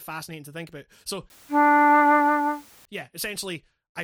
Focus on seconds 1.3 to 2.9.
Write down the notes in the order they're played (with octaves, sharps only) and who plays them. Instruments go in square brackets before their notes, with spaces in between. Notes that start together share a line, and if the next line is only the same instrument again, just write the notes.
[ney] D4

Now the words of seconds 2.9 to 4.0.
yeah essentially i